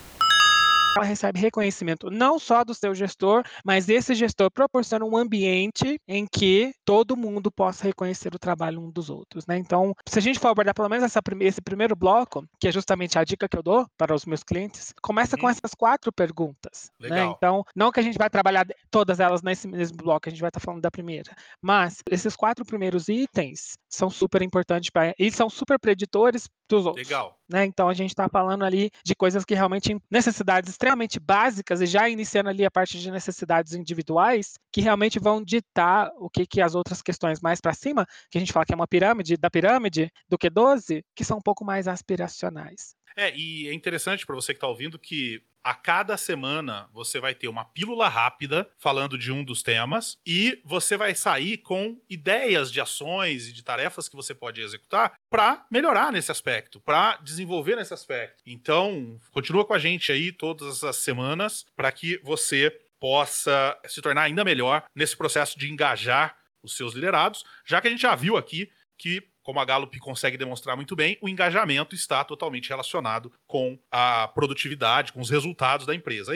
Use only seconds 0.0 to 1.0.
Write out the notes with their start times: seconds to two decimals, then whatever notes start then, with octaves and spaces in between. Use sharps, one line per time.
0.21 E6
0.30 G#6
0.40 D#6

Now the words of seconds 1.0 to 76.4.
ela recebe reconhecimento não só do seu gestor, mas esse gestor proporciona um ambiente em que todo mundo possa reconhecer o trabalho um dos outros, né? Então, se a gente for abordar pelo menos essa, esse primeiro bloco, que é justamente a dica que eu dou para os meus clientes, começa uhum. com essas quatro perguntas. Né? Legal. Né? Então, não que a gente vai trabalhar todas elas nesse mesmo bloco, a gente vai estar tá falando da primeira. Mas esses quatro primeiros itens são super importantes para e são super preditores dos outros. Legal. Né? Então a gente está falando ali de coisas que realmente necessidades extremamente básicas e já iniciando ali a parte de necessidades individuais que realmente vão ditar o que, que as outras questões mais para cima, que a gente fala que é uma pirâmide da pirâmide do que 12, que são um pouco mais aspiracionais. É, e é interessante para você que está ouvindo que A cada semana você vai ter uma pílula rápida falando de um dos temas e você vai sair com ideias de ações e de tarefas que você pode executar para melhorar nesse aspecto, para desenvolver nesse aspecto. Então, continua com a gente aí todas as semanas para que você possa se tornar ainda melhor nesse processo de engajar os seus liderados, já que a gente já viu aqui que como a Gallup consegue demonstrar muito bem, o engajamento está totalmente relacionado com a produtividade, com os resultados da empresa.